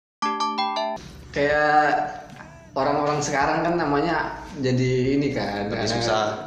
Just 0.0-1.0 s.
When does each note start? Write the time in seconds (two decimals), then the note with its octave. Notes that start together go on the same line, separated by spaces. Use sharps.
0.22 A3 D4 G4 A5 D6
0.40 A5 D6
0.58 G5 B5
0.76 E5 A5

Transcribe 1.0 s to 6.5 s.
kayak orang-orang sekarang kan namanya jadi ini kan karena susah.